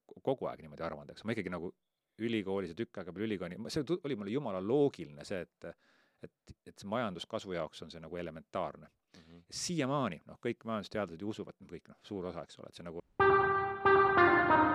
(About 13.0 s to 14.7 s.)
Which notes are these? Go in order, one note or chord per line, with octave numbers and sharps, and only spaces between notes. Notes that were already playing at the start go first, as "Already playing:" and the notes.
G4
G4
F4
D#4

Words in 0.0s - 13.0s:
kogu aeg niimoodi arvanud, eks ma ikkagi nagu ülikoolis ja tükk aega peale ülikooli, see oli mulle jumala loogiline, see, et et, et see majanduskasvu jaoks on see nagu elementaarne. Mhm. siiamaani, noh, kõik majandusteadlased ju usuvad, kõik noh, suur osa, eks ole, et see nagu